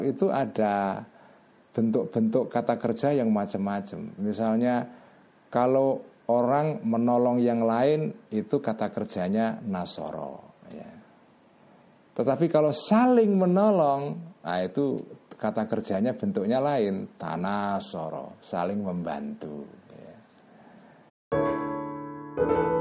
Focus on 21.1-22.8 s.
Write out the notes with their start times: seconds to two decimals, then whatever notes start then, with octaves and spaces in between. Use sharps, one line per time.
21.32 D3 A3 E4 G#4 C#5
22.37 E3 A3 D4 G#4 B4
22.49 A4
22.55 B4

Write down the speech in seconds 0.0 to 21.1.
itu ada bentuk-bentuk kata kerja yang macam-macam. Misalnya kalau orang menolong yang lain itu kata kerjanya nasoro ya. Tetapi kalau saling menolong nah itu kata kerjanya bentuknya lain. Tanah soro saling membantu.